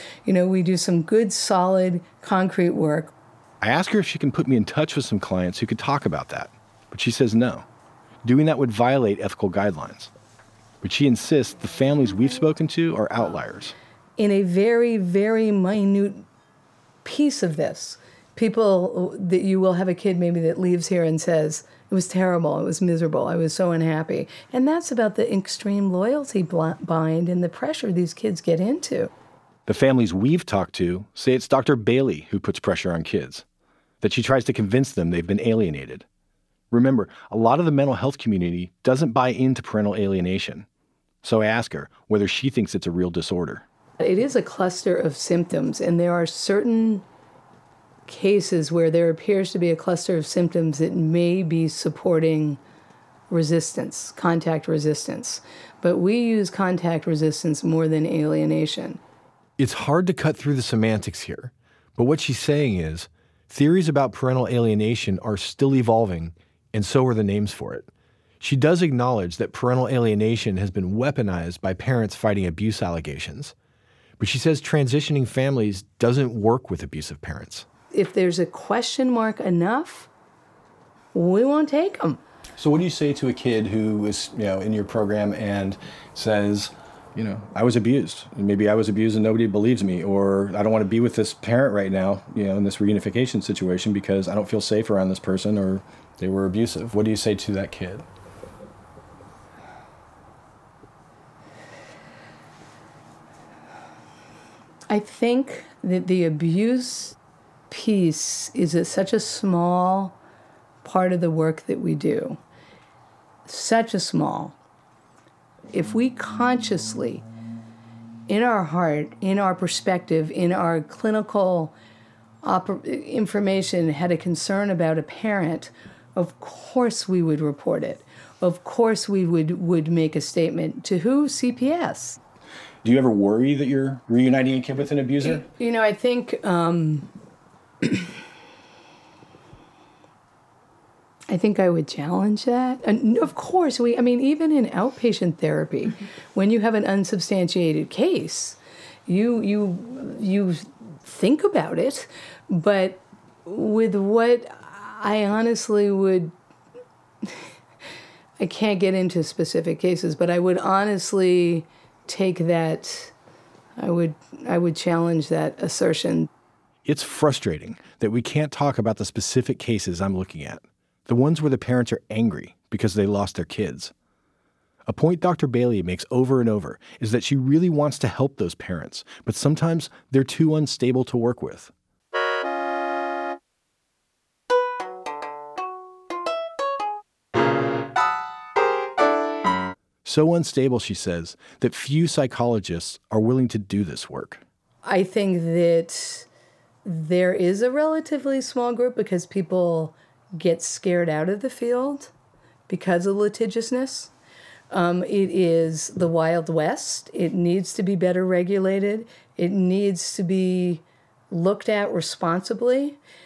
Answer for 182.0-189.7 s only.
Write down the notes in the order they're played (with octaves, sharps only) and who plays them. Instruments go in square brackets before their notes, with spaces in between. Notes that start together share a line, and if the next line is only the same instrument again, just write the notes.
[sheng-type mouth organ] F#4 A#4 C#5 D#5 B5
C#4 F4 D#5
[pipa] B4
F#3
D3
D3
F#4
F4
E5
C#5
G#4
[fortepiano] B1 A#2 C#3 A#3
F#5 A5 B5 D#6 E6
G4 G#4 A#4 C5
D4 E4 A4 D5 F#5
F#2 B5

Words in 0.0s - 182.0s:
you know we do some good solid concrete work I ask her if she can put me in touch with some clients who could talk about that, but she says no. Doing that would violate ethical guidelines. But she insists the families we've spoken to are outliers. in a very very minute piece of this people that you will have a kid maybe that leaves here and says it was terrible it was miserable i was so unhappy and that's about the extreme loyalty bind and the pressure these kids get into The families we've talked to say it's Dr. Bailey who puts pressure on kids, that she tries to convince them they've been alienated. Remember, a lot of the mental health community doesn't buy into parental alienation. So I ask her whether she thinks it's a real disorder. It is a cluster of symptoms, and there are certain cases where there appears to be a cluster of symptoms that may be supporting resistance, contact resistance. But we use contact resistance more than alienation. It's hard to cut through the semantics here, but what she's saying is theories about parental alienation are still evolving, and so are the names for it. She does acknowledge that parental alienation has been weaponized by parents fighting abuse allegations, but she says transitioning families doesn't work with abusive parents. If there's a question mark enough, we won't take them. So, what do you say to a kid who is, you know, in your program and says, you know, I was abused, and maybe I was abused and nobody believes me, or I don't want to be with this parent right now, you know, in this reunification situation because I don't feel safe around this person or they were abusive. What do you say to that kid? I think that the abuse piece is a, such a small part of the work that we do. Such a small. If we consciously, in our heart, in our perspective, in our clinical oper- information, had a concern about a parent, of course we would report it. Of course we would, would make a statement. To who? CPS. Do you ever worry that you're reuniting a kid with an abuser? You know, I think um, I think I would challenge that. And of course, we. I mean, even in outpatient therapy, mm-hmm. when you have an unsubstantiated case, you you you think about it, but with what I honestly would. I can't get into specific cases, but I would honestly take that I would I would challenge that assertion. It's frustrating that we can't talk about the specific cases I'm looking at, the ones where the parents are angry because they lost their kids. A point Dr. Bailey makes over and over is that she really wants to help those parents, but sometimes they're too unstable to work with.